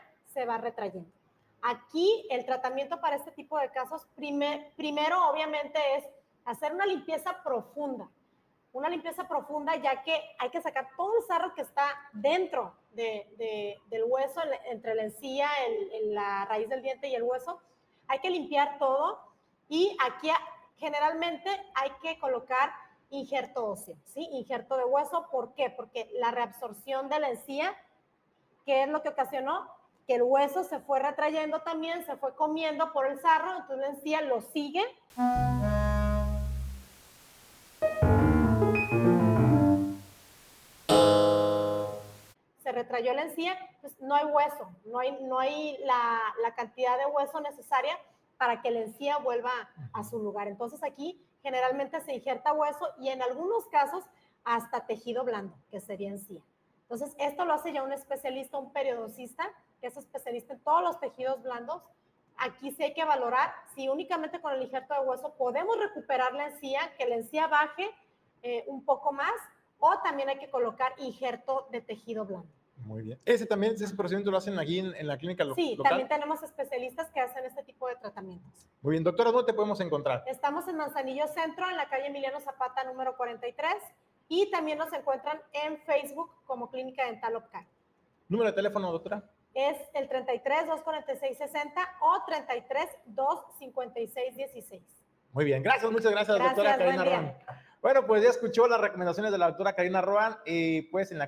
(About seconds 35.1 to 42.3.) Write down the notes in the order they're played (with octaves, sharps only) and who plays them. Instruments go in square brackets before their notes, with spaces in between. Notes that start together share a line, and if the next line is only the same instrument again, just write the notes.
[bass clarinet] B3
[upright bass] C2
[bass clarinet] G#3
[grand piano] D#5
G1
D#2
A2
G#4
D#7
A#2
F3
A2
B1
G2
[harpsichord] G#2 E3